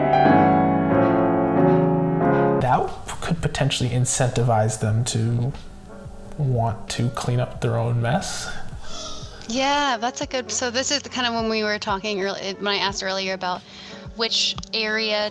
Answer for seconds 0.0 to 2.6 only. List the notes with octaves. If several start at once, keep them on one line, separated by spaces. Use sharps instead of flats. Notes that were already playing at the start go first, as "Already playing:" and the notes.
Already playing: D2 D3 G3 C4 D#5 E5 F#5
G5
G2 E3 A3 C#4 F#5 G#5
A2 F3 A3 C#4
E2 C#3 F#3
C#2 C#3 F3 G#3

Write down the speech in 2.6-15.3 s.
that could potentially incentivize them to want to clean up their own mess Yeah, that's a good. So this is the kind of when we were talking earlier, when I asked earlier about which area